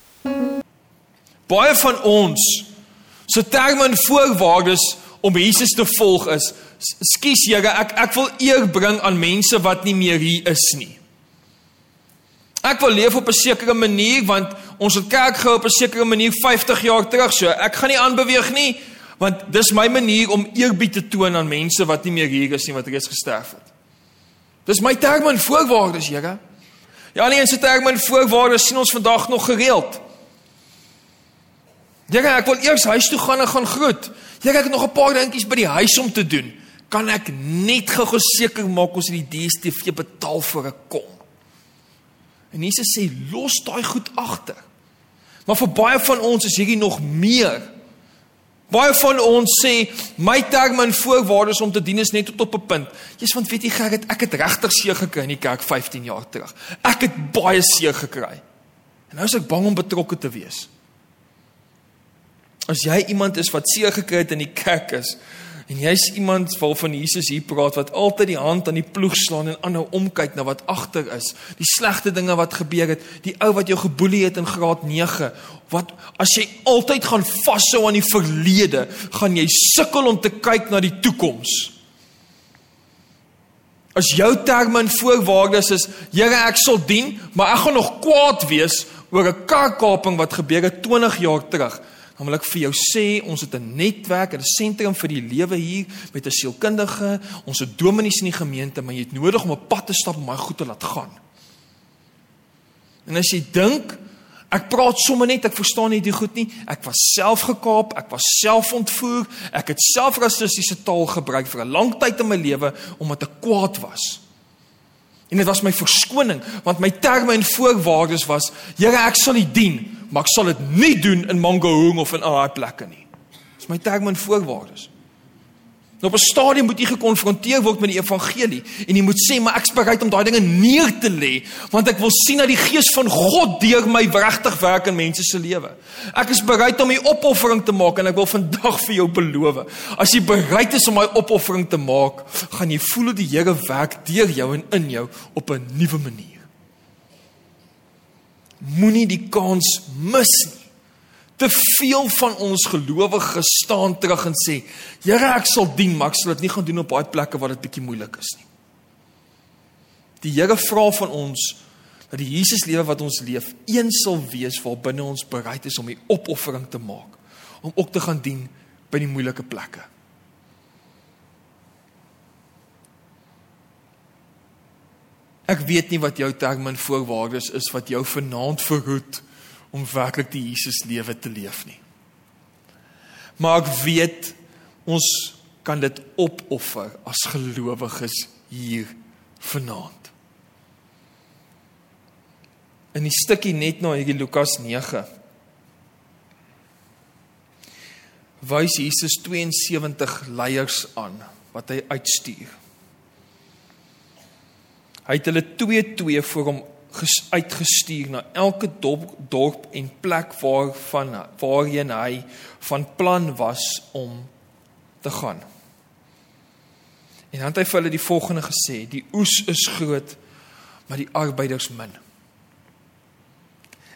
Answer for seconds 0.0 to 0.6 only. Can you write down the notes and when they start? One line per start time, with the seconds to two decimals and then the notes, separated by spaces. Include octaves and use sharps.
0.25 C4 C#4
0.40 B3